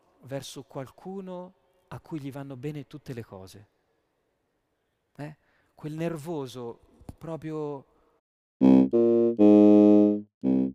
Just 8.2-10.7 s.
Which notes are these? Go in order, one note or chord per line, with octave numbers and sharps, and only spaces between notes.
C2
A#2
G#2
C2